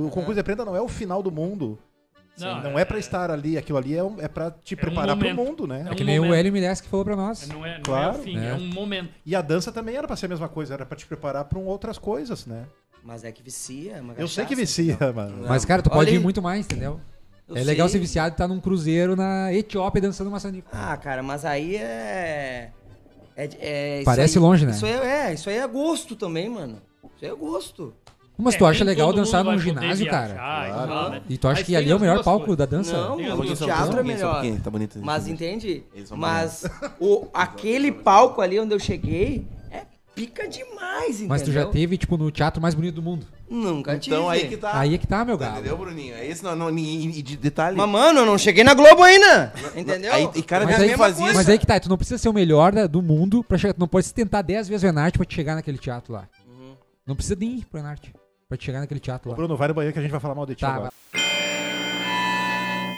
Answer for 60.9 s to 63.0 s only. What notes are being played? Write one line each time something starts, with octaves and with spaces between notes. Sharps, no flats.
B1 D4 C7 D#7 G7
A5 B5